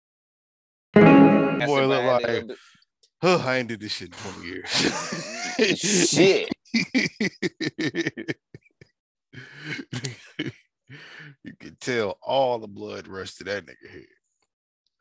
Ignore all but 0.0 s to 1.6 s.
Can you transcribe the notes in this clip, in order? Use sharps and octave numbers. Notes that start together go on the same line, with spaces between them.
G#3
E3
C#4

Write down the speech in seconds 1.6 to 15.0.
That boy look like, oh, I ain't did this shit in 20 years. shit. you can tell all the blood rushed to that nigga head.